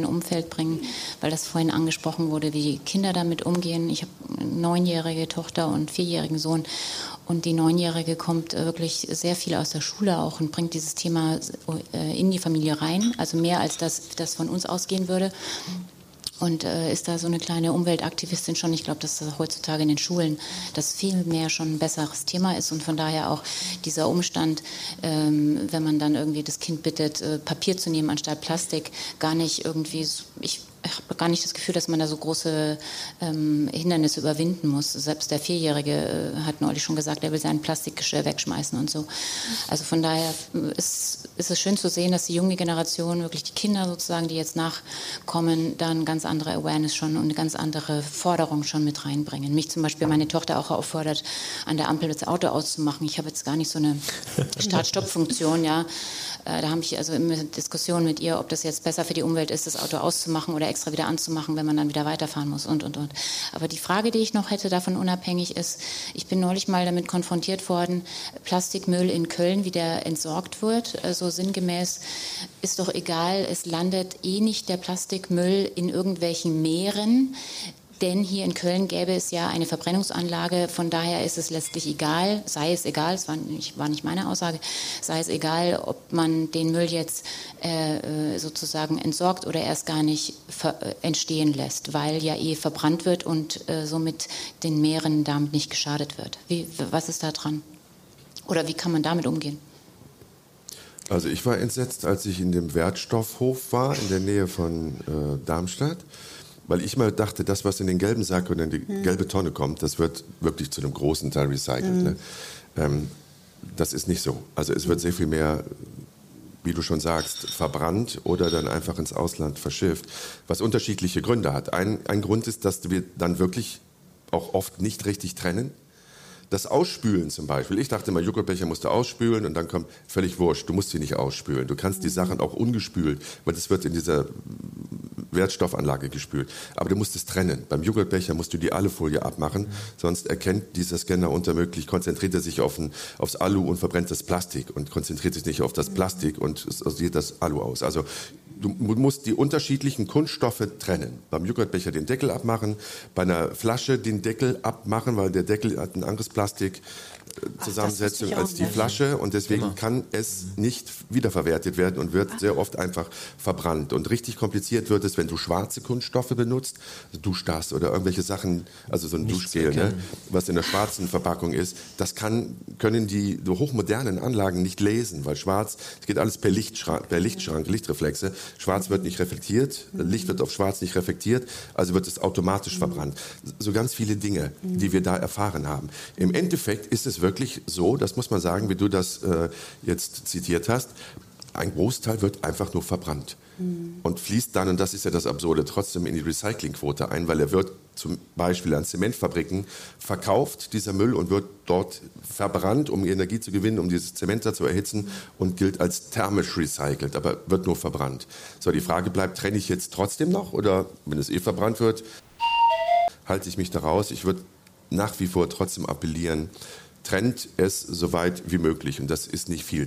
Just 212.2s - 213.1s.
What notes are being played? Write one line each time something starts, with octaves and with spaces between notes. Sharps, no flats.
A#5
E5
F5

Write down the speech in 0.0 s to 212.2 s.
Umfeld bringen, weil das vorhin angesprochen wurde, wie Kinder damit umgehen. Ich habe eine neunjährige Tochter und einen vierjährigen Sohn und die neunjährige kommt wirklich sehr viel aus der Schule auch und bringt dieses Thema in die Familie rein, also mehr als das, das von uns ausgehen würde und äh, ist da so eine kleine Umweltaktivistin schon. Ich glaube, dass das heutzutage in den Schulen das viel mehr schon ein besseres Thema ist und von daher auch dieser Umstand, ähm, wenn man dann irgendwie das Kind bittet, äh, Papier zu nehmen anstatt Plastik, gar nicht irgendwie, ich ich habe gar nicht das Gefühl, dass man da so große ähm, Hindernisse überwinden muss. Selbst der Vierjährige äh, hat neulich schon gesagt, er will sein Plastikgeschirr wegschmeißen und so. Also von daher ist, ist es schön zu sehen, dass die junge Generation, wirklich die Kinder sozusagen, die jetzt nachkommen, da eine ganz andere Awareness schon und eine ganz andere Forderung schon mit reinbringen. Mich zum Beispiel meine Tochter auch auffordert, an der Ampel das Auto auszumachen. Ich habe jetzt gar nicht so eine Start-Stopp-Funktion, ja. Äh, da habe ich also immer Diskussionen mit ihr, ob das jetzt besser für die Umwelt ist, das Auto auszumachen oder extra wieder anzumachen, wenn man dann wieder weiterfahren muss und, und, und. Aber die Frage, die ich noch hätte, davon unabhängig ist, ich bin neulich mal damit konfrontiert worden, Plastikmüll in Köln, wie der entsorgt wird, äh, so sinngemäß, ist doch egal, es landet eh nicht der Plastikmüll in irgendwelchen Meeren, denn hier in Köln gäbe es ja eine Verbrennungsanlage, von daher ist es letztlich egal, sei es egal, es war nicht, war nicht meine Aussage, sei es egal, ob man den Müll jetzt äh, äh, sozusagen entsorgt oder erst gar nicht äh, entstehen lässt, weil ja eh verbrannt wird und äh, somit den Meeren damit nicht geschadet wird. Wie, was ist da dran? Oder wie kann man damit umgehen? Also ich war entsetzt, als ich in dem Wertstoffhof war, in der Nähe von äh, Darmstadt, weil ich mal dachte, das, was in den gelben Sack oder in die gelbe Tonne kommt, das wird wirklich zu einem großen Teil recycelt. Ne? Ähm, das ist nicht so. Also es wird sehr viel mehr, wie du schon sagst, verbrannt oder dann einfach ins Ausland verschifft, was unterschiedliche Gründe hat. Ein, ein Grund ist, dass wir dann wirklich auch oft nicht richtig trennen. Das Ausspülen zum Beispiel. Ich dachte immer, Joghurtbecher musst du ausspülen und dann kommt völlig wurscht. Du musst sie nicht ausspülen. Du kannst die Sachen auch ungespült, weil das wird in dieser Wertstoffanlage gespült. Aber du musst es trennen. Beim Joghurtbecher musst du die Alufolie abmachen, sonst erkennt dieser Scanner untermöglich, konzentriert er sich auf ein, aufs Alu und verbrennt das Plastik und konzentriert sich nicht auf das Plastik und sieht das Alu aus. Also du musst die unterschiedlichen Kunststoffe trennen. Beim Joghurtbecher den Deckel abmachen, bei einer Flasche den Deckel abmachen, weil der Deckel hat ein anderes Plastik. Zusammensetzung auch als die nicht. Flasche und deswegen kann es nicht wiederverwertet werden und wird sehr oft einfach verbrannt. Und richtig kompliziert wird es, wenn du schwarze Kunststoffe benutzt, Duschdas oder irgendwelche Sachen, also so ein Nicht zu Duschgel, ne, was in der schwarzen Verpackung ist, das kann, können die hochmodernen Anlagen nicht lesen, weil schwarz, es geht alles per Lichtschrank, per Lichtschrank, Lichtreflexe. Schwarz wird nicht reflektiert, Licht wird auf schwarz nicht reflektiert, also wird es automatisch verbrannt. So ganz viele Dinge, die wir da erfahren haben. Im Endeffekt ist es wirklich so, das muss man sagen, wie du das äh, jetzt zitiert hast, ein Großteil wird einfach nur verbrannt und fließt dann, und das ist ja das Absurde, trotzdem in die Recyclingquote ein, weil er wird zum Beispiel an Zementfabriken verkauft, dieser Müll, und wird dort verbrannt, um Energie zu gewinnen, um dieses Zement da zu erhitzen und gilt als thermisch recycelt, aber wird nur verbrannt. So, die Frage bleibt, trenne ich jetzt trotzdem noch oder wenn es eh verbrannt wird,